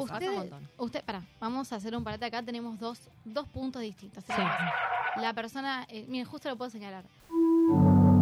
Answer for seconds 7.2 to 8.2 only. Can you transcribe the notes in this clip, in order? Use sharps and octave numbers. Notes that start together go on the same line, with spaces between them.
E4
G2 D3 F#3 B3 D4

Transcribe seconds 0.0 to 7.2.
Usted- Usted, un montón. usted, para, vamos a hacer un parate acá. Tenemos dos, dos puntos distintos. Sí. La persona, eh, miren, justo lo puedo señalar.